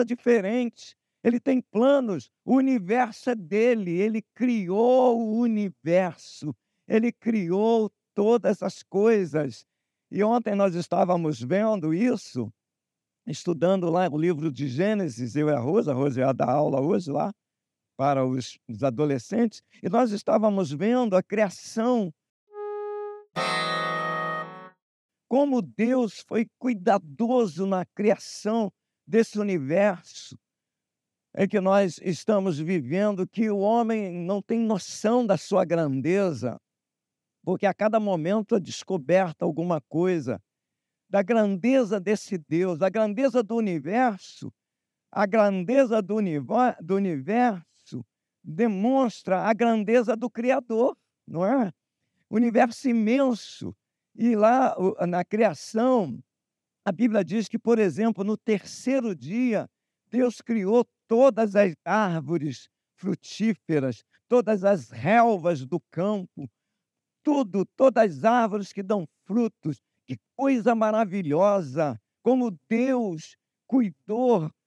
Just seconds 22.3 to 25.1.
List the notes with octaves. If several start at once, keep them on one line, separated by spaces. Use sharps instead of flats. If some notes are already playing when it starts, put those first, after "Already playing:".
G#4
E3 F#3 A3 C4 D#5